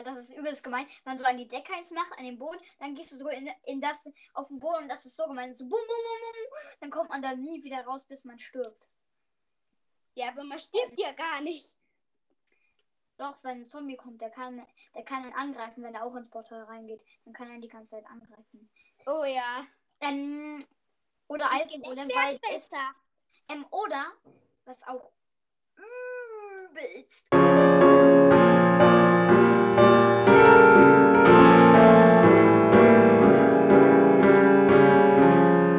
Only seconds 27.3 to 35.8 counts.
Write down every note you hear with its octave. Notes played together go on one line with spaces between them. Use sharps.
C#3 F3 C#5
D5
C#3 F3 C#5
A#2 F3
A#2 F3 D5
A#2 G3
A#2 G3 D5
C#3 G3 A#4
A4
A#4
C#3 G3
A#4
A#2 F3 A4
C#4
A#3
A#2 F3 A3
A2 E3 G3
A2 E3 G3 A#3
C#3 E3 G3
C#3 E3 G3
C#3 G3
C#3 G3 C#4
C#3 F3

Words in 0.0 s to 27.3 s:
das ist übelst gemein. Wenn man so an die Decke eins macht, an den Boden, dann gehst du so in, in das, auf den Boden und das ist so gemein. So bum, bum, bum, bum. Dann kommt man da nie wieder raus, bis man stirbt. Ja, aber man stirbt ja gar nicht. Doch, wenn ein Zombie kommt, der kann, der kann ihn angreifen, wenn er auch ins Portal reingeht. Dann kann er ihn die ganze Zeit angreifen. Oh ja. Ähm, oder geht weil besser. ähm, oder, was auch übelst